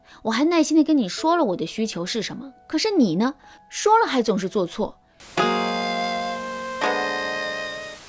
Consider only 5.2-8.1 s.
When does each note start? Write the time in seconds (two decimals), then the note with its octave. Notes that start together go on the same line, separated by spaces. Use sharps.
5.37 F#3 G#3 A#3 G#4 C5 F5
6.81 D3 G#3 B3 D#5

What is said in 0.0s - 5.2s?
我还耐心的跟你说了我的需求是什么。可是你呢，说了还总是做错，